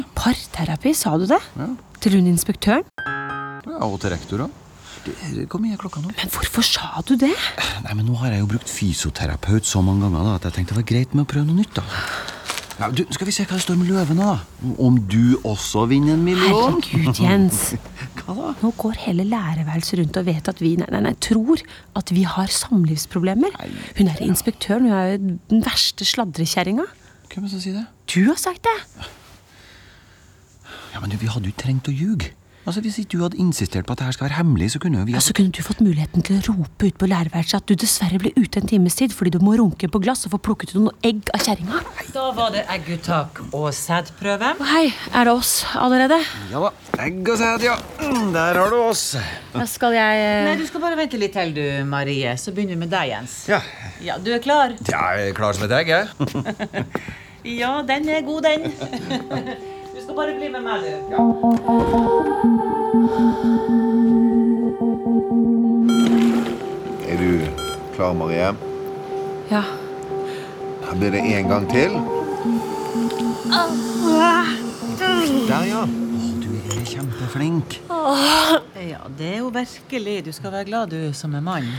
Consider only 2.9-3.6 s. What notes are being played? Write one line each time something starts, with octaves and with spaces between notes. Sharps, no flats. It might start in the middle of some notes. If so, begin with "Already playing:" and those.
G6
C#3 E6 G#6
D#6 G6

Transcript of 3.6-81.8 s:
Ja, og til rektor òg. Hvor mye er klokka nå? Men hvorfor sa du det? Nei, men Nå har jeg jo brukt fysioterapeut så mange ganger da, at jeg tenkte det var greit med å prøve noe nytt. da. Ja, du, Skal vi se hva det står med løvene, da? Om du også vinner en million? Herregud, Jens. Hva da? Nå går hele lærerværelset rundt og vet at vi nei, nei, nei, tror at vi har samlivsproblemer. Hun er inspektøren, hun er jo den verste sladrekjerringa. Hvem er det som sier det? Du har sagt det. Ja, men du, Vi hadde jo trengt å ljuge. Altså, Hvis ikke du hadde insistert på at dette skal være hemmelig, så kunne vi Ja, så kunne du fått muligheten til å rope ut på lærerværelset at du dessverre ble ute en times tid fordi du må runke på glass og få plukket ut noen egg av kjerringa. Da var det egguttak og sædprøve. Hei, er det oss allerede? Ja da. Egg og sæd, ja. Mm, Der har du oss. Da skal jeg eh, Nei, Du skal bare vente litt til, du, Marie. Så begynner vi med deg, Jens. Ja. Ja, Du er klar? Ja, jeg er klar som et egg, jeg. Ja, den er god, den. Skal bare bli med meg, du. Er du klar, Marie? Ja. Her blir det en gang til. Der, ja. Å, du er kjempeflink. Ja, det er jo virkelig. Du skal være glad du som er mann.